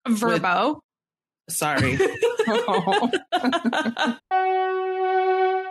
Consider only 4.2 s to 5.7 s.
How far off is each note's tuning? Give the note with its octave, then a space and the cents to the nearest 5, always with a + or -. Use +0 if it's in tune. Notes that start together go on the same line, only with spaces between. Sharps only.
F#4 +25